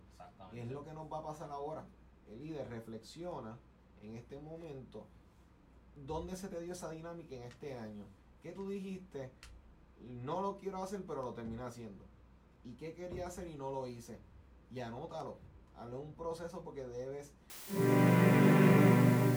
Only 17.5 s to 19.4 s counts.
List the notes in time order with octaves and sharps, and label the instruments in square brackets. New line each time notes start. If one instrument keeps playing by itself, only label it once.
[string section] B2 D3 F3 G3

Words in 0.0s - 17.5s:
Exactamente. Y es lo que nos va a pasar ahora. El líder reflexiona en este momento dónde se te dio esa dinámica en este año. ¿Qué tú dijiste? no lo quiero hacer, pero lo terminé haciendo. ¿Y qué quería hacer y no lo hice? Y anótalo. Hazle un proceso porque debes,